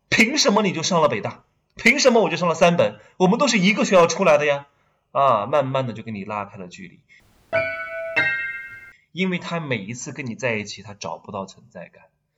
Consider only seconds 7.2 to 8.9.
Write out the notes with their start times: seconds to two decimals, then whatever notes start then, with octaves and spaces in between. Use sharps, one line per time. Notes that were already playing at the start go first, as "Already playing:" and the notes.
7.53 E5 F#6 C#7 D7
8.17 F6 G6 A#6 C7 E7